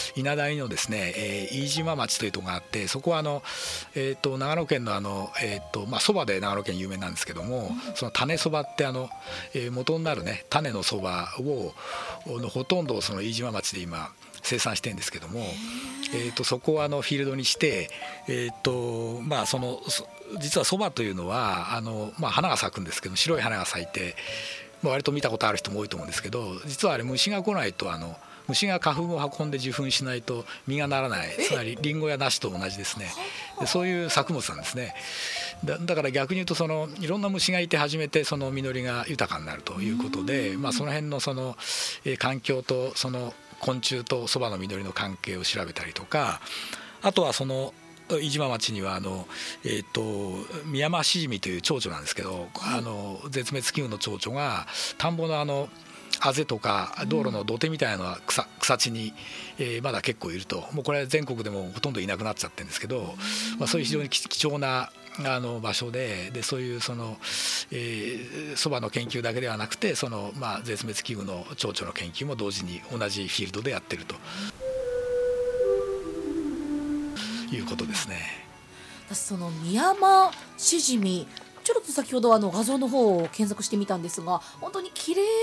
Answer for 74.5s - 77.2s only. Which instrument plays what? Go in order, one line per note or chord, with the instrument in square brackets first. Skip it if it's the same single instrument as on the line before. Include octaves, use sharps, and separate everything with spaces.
[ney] C5
C5
B4
G4
G4
E4
E4
D4
E4
D4
C4
D4
D4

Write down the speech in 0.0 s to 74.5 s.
稲田のですね、えー、飯島町というところがあってそこはあの、えーと、長野県のあの、えーとまあ、そばで長野県有名なんですけども、うん、その種そばってあの、えー、元になるね種のそばをのほとんどその飯島町で今生産してるんですけども、えー、とそこをあのフィールドにして、えーとまあ、その実はそばというのはあの、まあ、花が咲くんですけど白い花が咲いて、まあ、割と見たことある人も多いと思うんですけど実はあれ虫が来ないとあの虫が花粉を運んで受粉しないと実がならない。つまりリンゴや梨と同じですね。でそういう作物なんですね。だだから逆に言うとそのいろんな虫がいて初めてその実りが豊かになるということで、まあ、その辺のその、え環境とその昆虫とそばの実りの関係を調べたりとかあとはその飯島町にはあの、えーと、ミヤマシジミという蝶々なんですけど、あの絶滅危惧の蝶々が田んぼのあのあぜとか道路の土手みたいな草草地に、えー、まだ結構いると。もうこれは全国でもほとんどいなくなっちゃってるんですけど、まあ、そういう非常に貴重なあの場所ででそういうそのそば、えー、の研究だけではなくてその、まあ、絶滅危惧の蝶々の研究も同時に同じフィールドでやってると